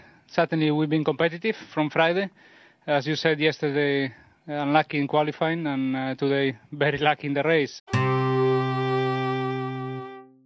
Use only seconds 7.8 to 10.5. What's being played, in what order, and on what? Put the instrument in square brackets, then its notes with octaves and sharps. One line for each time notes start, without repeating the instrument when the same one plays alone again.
[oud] C3 [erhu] G4